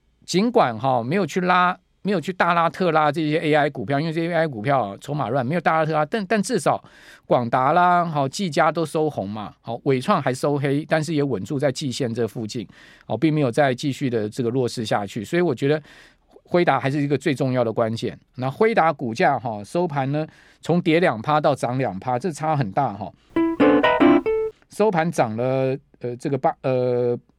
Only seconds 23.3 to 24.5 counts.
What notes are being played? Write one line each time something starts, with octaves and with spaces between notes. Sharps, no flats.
E4
B3 C#4 D4 A4 C5
B4 D#5 E5 G5 A#5 B5
C4 D4 E4 F4
A4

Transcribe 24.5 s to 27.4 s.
收盘涨了呃这个八呃。